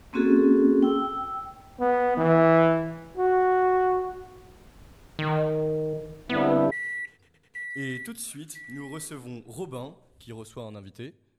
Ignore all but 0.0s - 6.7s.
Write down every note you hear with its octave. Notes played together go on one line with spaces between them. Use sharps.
A#3 C4 C#4 F#4 G#4 A4
G5 E6
B3
E3
F#4
D#3
G2 D3 B3 C4 E4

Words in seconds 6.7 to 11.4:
Et tout de suite, nous recevons Robin, qui reçoit un invité